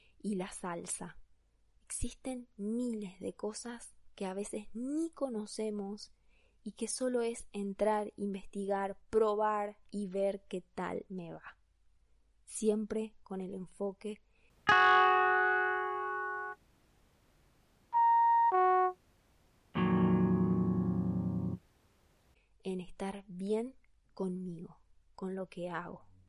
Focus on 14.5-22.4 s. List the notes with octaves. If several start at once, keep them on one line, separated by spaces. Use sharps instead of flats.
F#4 G#4
A#5
F#4
F2 A#2 D#3 F#3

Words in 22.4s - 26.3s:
en estar bien conmigo, con lo que hago.